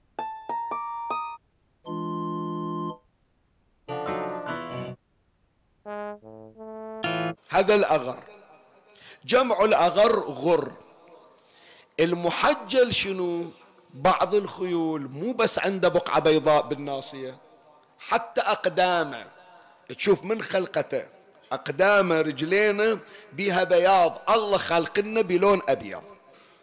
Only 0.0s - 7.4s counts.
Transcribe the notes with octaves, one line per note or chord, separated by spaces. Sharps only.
A5
A#5
D6
D#6
E3 G#3 D4 F4 C6
C#3 F3 D4 A4 F5 F#5
F#3 D#4 D#5 C6 E6
E2 B3 E4 F4 C6 C#6 F#6
C2 F#2 B2
G#3
A2
A3
A2 E3 F4